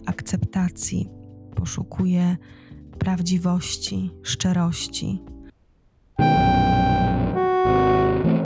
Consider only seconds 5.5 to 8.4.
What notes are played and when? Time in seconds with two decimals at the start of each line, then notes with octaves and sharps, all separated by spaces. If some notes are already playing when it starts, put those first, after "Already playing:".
6.19 B2 D#3 G#3 G5
6.36 A#1 F#2 B2
7.34 F#4
7.65 G#1 C3
8.24 E3 A3 C4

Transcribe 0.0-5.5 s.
akceptacji, poszukuje prawdziwości, szczerości,